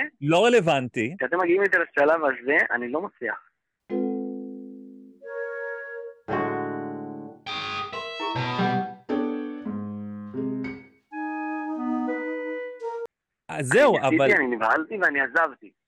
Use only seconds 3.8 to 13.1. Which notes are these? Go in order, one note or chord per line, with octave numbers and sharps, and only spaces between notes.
G#3 C4 F4 A4 B4 F#5
A#4 C#5
A2 D3 G#3 F#4
G#4 G5
A#4 E5 B5 C6
E4 G#4 C#6
B2 C#5 A5 B5
G3 D5 F#5
B3 D4 A4 C#5 D5 G5
G#2
C3 G#3
C#7
D#4 G#5
B3
B4
A#4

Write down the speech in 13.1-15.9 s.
אז זהו, אבל, אני נבהלתי ואני עזבתי.